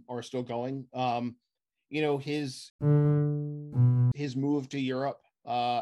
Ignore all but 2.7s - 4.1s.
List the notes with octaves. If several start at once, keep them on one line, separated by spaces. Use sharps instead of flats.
D3
B2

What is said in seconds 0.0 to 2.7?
are still going. Um, you know, his